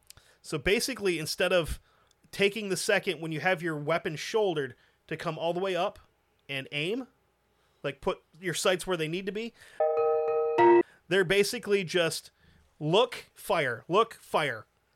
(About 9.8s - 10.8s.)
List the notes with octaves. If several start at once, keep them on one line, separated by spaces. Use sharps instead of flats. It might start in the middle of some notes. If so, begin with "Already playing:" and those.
Already playing: A#4 D#5 G5
A#4
A#4
F4 F5 A#5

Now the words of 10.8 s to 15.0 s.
they're basically just look, fire, look, fire.